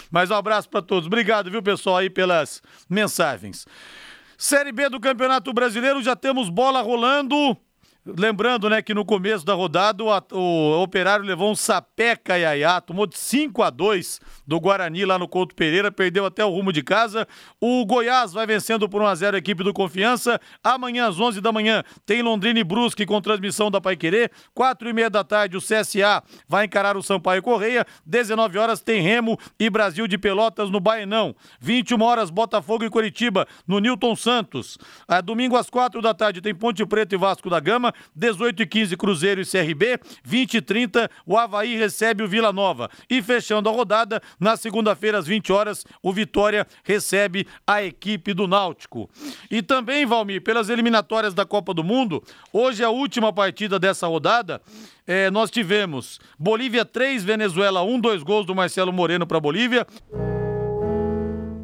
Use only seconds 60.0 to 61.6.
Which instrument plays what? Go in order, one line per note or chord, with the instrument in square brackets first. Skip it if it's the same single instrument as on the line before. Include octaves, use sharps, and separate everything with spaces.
[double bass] B1 D#3 [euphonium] G#4
[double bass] E2 A3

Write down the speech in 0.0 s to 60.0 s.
Mas um abraço para todos. Obrigado, viu, pessoal, aí pelas mensagens. Série B do Campeonato Brasileiro, já temos bola rolando. Lembrando, né, que no começo da rodada o, o Operário levou um sapeca Iaiá, tomou de 5 a 2 do Guarani lá no Couto Pereira, perdeu até o rumo de casa. O Goiás vai vencendo por 1 a 0 a equipe do Confiança. Amanhã às 11 da manhã tem Londrina e Brusque com transmissão da Paiquerê. Quatro e meia da tarde o CSA vai encarar o Sampaio Correia. 19 horas tem Remo e Brasil de Pelotas no Baenão. 21 horas Botafogo e Curitiba no Newton Santos. A, domingo às 4 da tarde tem Ponte Preta e Vasco da Gama. 18 e 15 Cruzeiro e CRB, 20 e 30 o Havaí recebe o Vila Nova. E fechando a rodada, na segunda-feira às 20 horas, o Vitória recebe a equipe do Náutico. E também, Valmir, pelas eliminatórias da Copa do Mundo, hoje é a última partida dessa rodada é, nós tivemos Bolívia 3, Venezuela 1, dois gols do Marcelo Moreno para Bolívia,